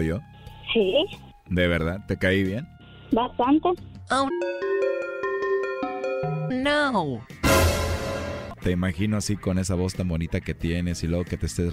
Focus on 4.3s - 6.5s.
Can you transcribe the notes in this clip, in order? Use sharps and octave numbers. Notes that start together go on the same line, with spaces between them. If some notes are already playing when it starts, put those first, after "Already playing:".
Already playing: F4
C#5
G4
C5
C5
G4
G4
C5
C#4
C5
D#3